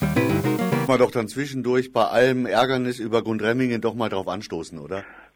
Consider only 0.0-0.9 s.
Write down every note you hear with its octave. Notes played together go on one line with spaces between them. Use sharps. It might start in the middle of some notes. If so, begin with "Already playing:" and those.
D#2 G3
A2 C3 E4 B4
D2 G2 D3 D#4 E4
C3 G#3 D#4 F#4 A#4
F#3 A#3
C#3 E3 G3 A#3 B3